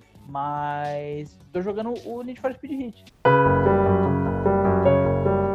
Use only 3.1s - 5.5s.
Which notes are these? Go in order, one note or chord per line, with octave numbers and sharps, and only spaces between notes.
C#3 B4
F#1
G3
F#2
C#3
F#1
G3
F#2
C#3 C#5
F#1
G3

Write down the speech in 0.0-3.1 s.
Mas tô jogando o Need for Speed Hit.